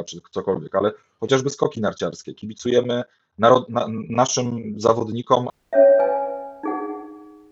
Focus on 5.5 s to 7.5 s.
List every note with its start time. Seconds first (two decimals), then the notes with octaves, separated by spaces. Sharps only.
5.73 C#4 C#5 E5
5.99 B4 G#5
6.63 D#4 G#4 F#5